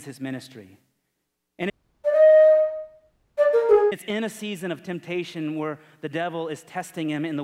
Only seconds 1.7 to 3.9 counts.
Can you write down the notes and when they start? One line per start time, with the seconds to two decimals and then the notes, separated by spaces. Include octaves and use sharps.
2.05 D5
2.12 D#5
3.38 D5
3.53 A#4
3.69 G#4